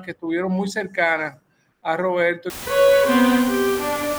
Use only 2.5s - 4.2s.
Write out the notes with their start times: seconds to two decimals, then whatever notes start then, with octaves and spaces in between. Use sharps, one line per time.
2.65 B4 C#5
3.06 B3 C4
3.47 G4
3.80 D4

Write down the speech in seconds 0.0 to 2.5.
que estuvieron muy cercanas a Roberto